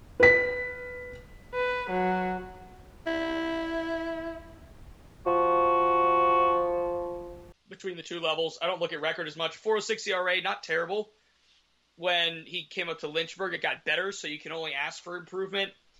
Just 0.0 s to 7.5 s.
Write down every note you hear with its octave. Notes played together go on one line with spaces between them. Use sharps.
B4 B6
B4
F#3
E4
F3 F#4